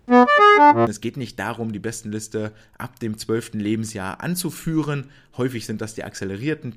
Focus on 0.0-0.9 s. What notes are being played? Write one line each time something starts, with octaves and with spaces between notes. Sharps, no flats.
B3
D5
G#4
D4
A#2